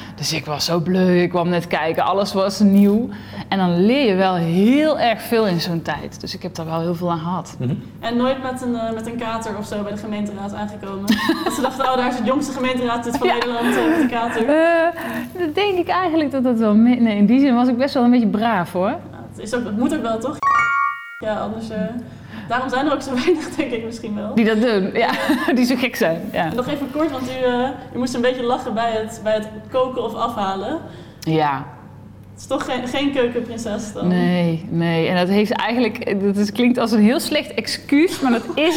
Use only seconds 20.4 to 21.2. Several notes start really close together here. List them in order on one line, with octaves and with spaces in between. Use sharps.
C#6 A#6 D6 F6 C#7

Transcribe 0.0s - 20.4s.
Dus ik was zo bleu, ik kwam net kijken, alles was nieuw. En dan leer je wel heel erg veel in zo'n tijd. Dus ik heb daar wel heel veel aan gehad. En nooit met een, eh, met een kater of zo bij de gemeenteraad aangekomen. Dat ze dachten, oh daar is het jongste gemeenteraadlid van Ja. Nederland met een kater. Eh, dat denk ik eigenlijk dat dat wel... Nee, in die zin was ik best wel een beetje braaf hoor. Nou, het, is ook, het moet ook wel toch?